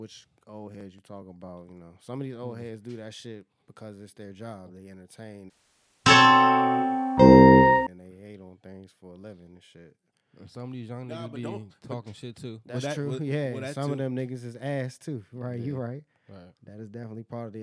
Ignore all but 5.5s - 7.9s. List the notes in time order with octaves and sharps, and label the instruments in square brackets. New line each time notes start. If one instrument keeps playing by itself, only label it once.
[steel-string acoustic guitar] B2 [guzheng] C4 A4 C#5
[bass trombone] C2 [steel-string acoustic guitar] C5 [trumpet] A#5